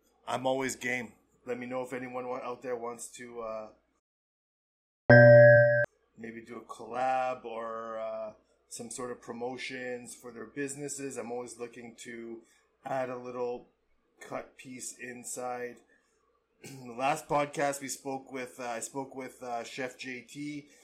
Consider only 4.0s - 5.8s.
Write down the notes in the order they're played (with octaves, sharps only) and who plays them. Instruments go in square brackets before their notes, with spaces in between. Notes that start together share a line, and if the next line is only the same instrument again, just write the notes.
[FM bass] B2 [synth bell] D5 G6 G#6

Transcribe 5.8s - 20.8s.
maybe do a collab or uh, some sort of promotions for their businesses. I'm always looking to add a little cut piece inside. the last podcast we spoke with, uh, I spoke with uh, Chef JT.